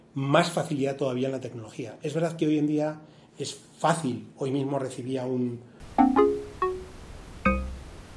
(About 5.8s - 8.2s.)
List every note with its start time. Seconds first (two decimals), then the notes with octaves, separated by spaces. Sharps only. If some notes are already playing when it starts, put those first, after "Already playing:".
5.98 A#3 C4 D4 F#5
6.16 C#4 F4 G#4
6.62 F#4
7.45 C2 C5 D#6 C#7 D#7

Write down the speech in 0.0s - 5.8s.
más facilidad todavía en la tecnología. Es verdad que hoy en día es fácil, hoy mismo recibía un,